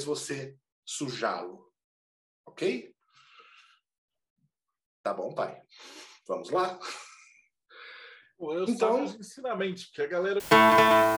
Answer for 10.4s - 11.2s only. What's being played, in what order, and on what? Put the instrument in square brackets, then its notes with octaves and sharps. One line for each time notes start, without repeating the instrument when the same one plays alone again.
[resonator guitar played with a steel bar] A2 A3
A2
A3
A2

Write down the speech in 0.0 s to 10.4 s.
você sujá-lo. Ok? Tá bom, pai. Vamos lá? Eu então, os ensinamentos, porque a galera